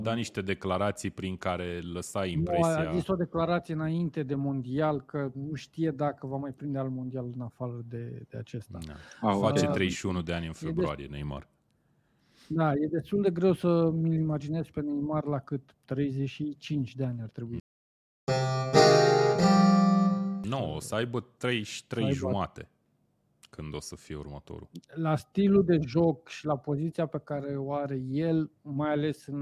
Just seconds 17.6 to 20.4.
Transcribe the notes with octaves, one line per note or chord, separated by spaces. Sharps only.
C3
C3 D#3 G#3 D#4 F4 F#4
F3 G3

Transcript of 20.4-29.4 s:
Nu, o să aibă 33 Să aibă- jumate când o să fie următorul. La stilul de joc și la poziția pe care o are el, mai ales în